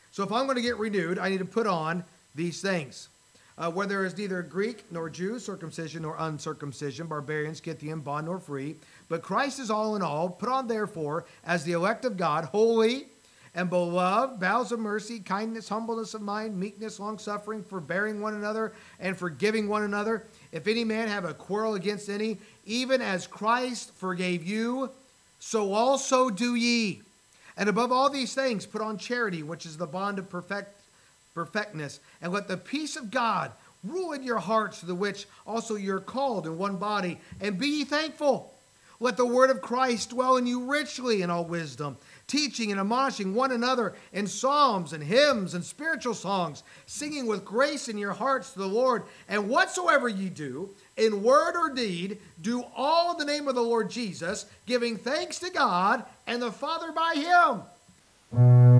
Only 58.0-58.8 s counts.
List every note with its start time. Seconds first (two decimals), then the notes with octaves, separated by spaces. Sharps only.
58.34 B2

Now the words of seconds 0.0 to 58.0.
So if I'm going to get renewed, I need to put on these things. Uh, where there is neither Greek nor Jew, circumcision nor uncircumcision, barbarian, Scythian, bond nor free, but Christ is all in all. Put on, therefore, as the elect of God, holy and beloved, bowels of mercy, kindness, humbleness of mind, meekness, long suffering, forbearing one another, and forgiving one another. If any man have a quarrel against any, even as Christ forgave you, so also do ye. And above all these things, put on charity, which is the bond of perfect, perfectness, and let the peace of God rule in your hearts, to the which also you're called in one body, and be ye thankful. Let the word of Christ dwell in you richly in all wisdom, teaching and admonishing one another in psalms and hymns and spiritual songs, singing with grace in your hearts to the Lord. And whatsoever ye do, in word or deed, do all in the name of the Lord Jesus, giving thanks to God and the Father by him.